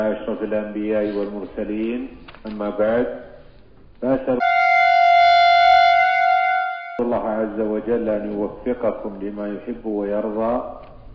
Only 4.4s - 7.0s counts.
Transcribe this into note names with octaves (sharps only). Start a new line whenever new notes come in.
F5 F#5